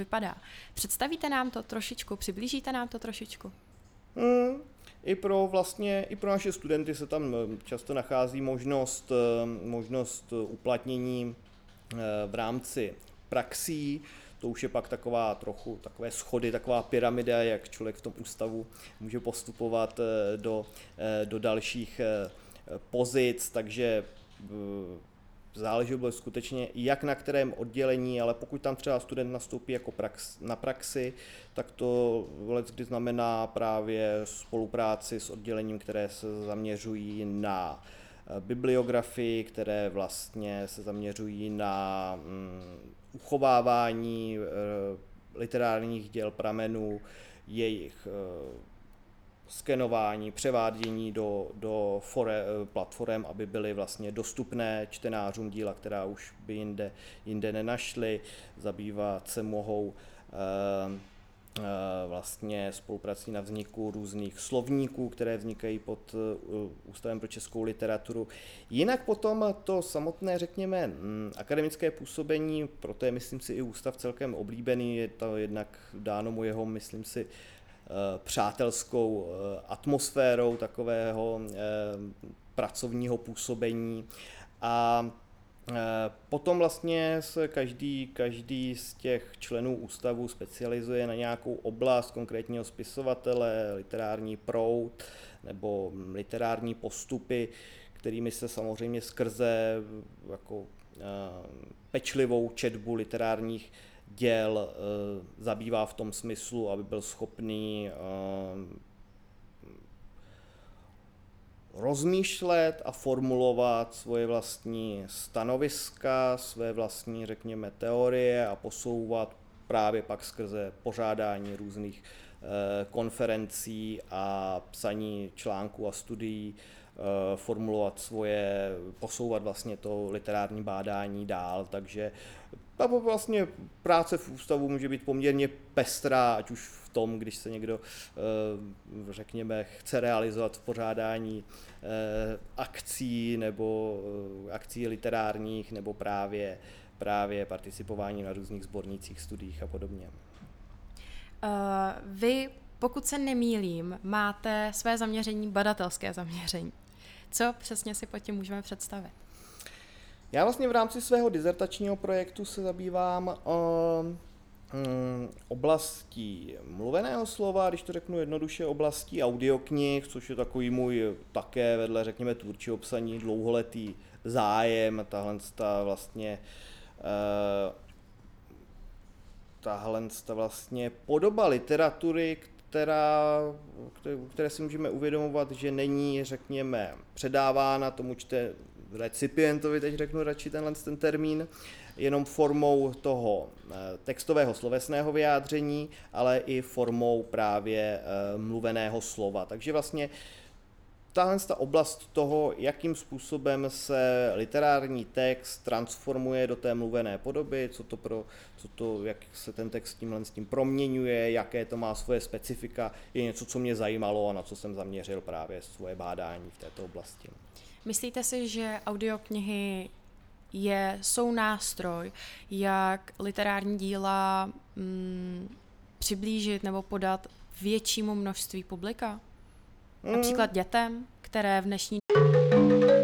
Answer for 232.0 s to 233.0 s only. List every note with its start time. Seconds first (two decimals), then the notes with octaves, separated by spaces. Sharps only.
232.10 G#4
232.15 D3 A4
232.34 B4
232.52 G#3 B4
232.56 D4
232.70 B4
232.82 B4
232.88 C#5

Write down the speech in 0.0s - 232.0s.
vypadá. Představíte nám to trošičku, přiblížíte nám to trošičku? Hmm, i pro vlastně, i pro naše studenty se tam eh, často nachází možnost, eh, možnost uplatnění v rámci praxí, to už je pak taková trochu takové schody, taková pyramida, jak člověk v tom ústavu může postupovat do, do dalších pozic, takže eh, záleží bylo skutečně jak na kterém oddělení, ale pokud tam třeba student nastoupí jako prax, na praxi, tak to vůbec kdy znamená právě spolupráci s oddělením, které se zaměřují na eh, bibliografii, které vlastně se zaměřují na mm, uchovávání e, literárních děl pramenů, jejich skenování, převádění do, do fore, platform, aby byly vlastně dostupné čtenářům díla, která už by jinde, jinde nenašli. Zabývat se mohou eh, eh, vlastně spoluprací na vzniku různých slovníků, které vznikají pod Ústavem pro českou literaturu. Jinak potom to samotné, řekněme, mm, akademické působení, proto je, myslím si, i ústav celkem oblíbený, je to jednak dáno mu jeho, myslím si, Eh, přátelskou eh, atmosférou takového eh, pracovního působení. A Potom vlastně se každý, každý z těch členů ústavu specializuje na nějakou oblast konkrétního spisovatele, literární proud nebo literární postupy, kterými se samozřejmě skrze jako pečlivou četbu literárních děl eh, zabývá v tom smyslu, aby byl schopný eh, rozmýšlet a formulovat svoje vlastní stanoviska, své vlastní, řekněme, teorie a posouvat právě pak skrze pořádání různých eh, konferencí a psaní článků a studií formulovat svoje, posouvat vlastně to literární bádání dál, takže a vlastně práce v ústavu může být poměrně pestrá, ať už v tom, když se někdo, eh, řekněme, chce realizovat v pořádání eh, akcí nebo eh, akcí literárních nebo právě, právě participování na různých sbornících, studiích a podobně. Uh, vy, pokud se nemýlím, máte své zaměření badatelské zaměření. Co přesně si pod tím můžeme představit? Já vlastně v rámci svého dizertačního projektu se zabývám uh, oblastí mluveného slova, když to řeknu jednoduše, oblastí audioknih, což je takový můj také vedle, řekněme, tvůrčí obsaní dlouholetý zájem, tahle ta vlastně uh, tahle ta vlastně podoba literatury, která, které si můžeme uvědomovat, že není, řekněme, předávána tomu čte, recipientovi, teď řeknu radši tenhle ten termín, jenom formou toho eh, textového slovesného vyjádření, ale i formou právě eh, mluveného slova. Takže vlastně tahle ta oblast toho, jakým způsobem se literární text transformuje do té mluvené podoby, co to pro, co to, jak se ten text tímhle s tím proměňuje, jaké to má svoje specifika, je něco, co mě zajímalo a na co jsem zaměřil právě svoje bádání v této oblasti. Myslíte si, že audioknihy je, jsou nástroj, jak literární díla mm, přiblížit nebo podat většímu množství publika? Mm. Například dětem, které v dnešní